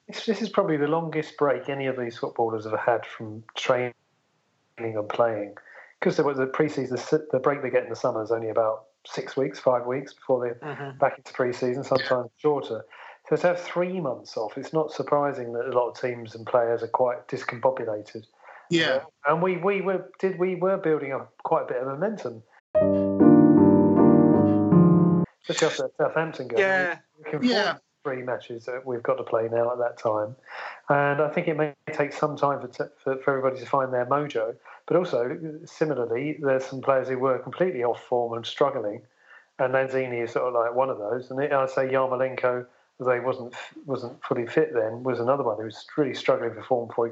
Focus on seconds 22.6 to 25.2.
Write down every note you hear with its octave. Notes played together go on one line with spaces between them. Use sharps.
D#5
G2 D5
D#3 A#3 D4 F4
G2
D#3 A#3 D4 F4
G#2 D5
F3 G#3